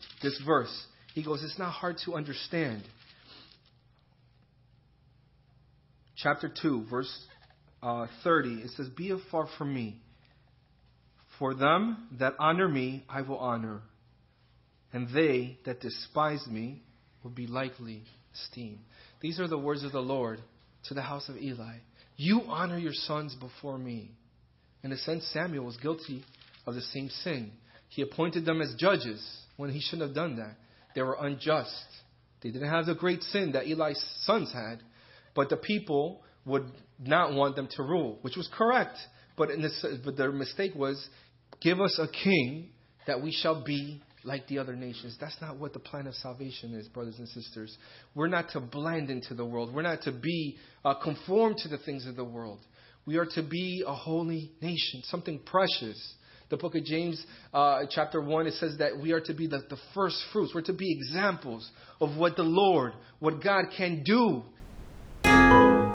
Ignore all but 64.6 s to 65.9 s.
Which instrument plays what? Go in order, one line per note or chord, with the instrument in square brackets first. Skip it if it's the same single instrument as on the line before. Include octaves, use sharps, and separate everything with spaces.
[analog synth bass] F1 [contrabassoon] F2 [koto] A#3 G#4
[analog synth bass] G#2 [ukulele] B4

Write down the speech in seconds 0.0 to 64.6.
this verse. He goes, It's not hard to understand. Chapter 2, verse uh, 30, it says, Be far from me. For them that honor me, I will honor, and they that despise me will be lightly esteemed. These are the words of the Lord to the house of Eli. You honor your sons before me. In a sense, Samuel was guilty of the same sin. He appointed them as judges when he shouldn't have done that. They were unjust. They didn't have the great sin that Eli's sons had, but the people would not want them to rule, which was correct. But, this, but their mistake was give us a king that we shall be like the other nations. That's not what the plan of salvation is, brothers and sisters. We're not to blend into the world. We're not to be uh, conformed to the things of the world. We are to be a holy nation, something precious, The book of James, uh, chapter 1, it says that we are to be the, the first fruits. We're to be examples of what the Lord, what God can do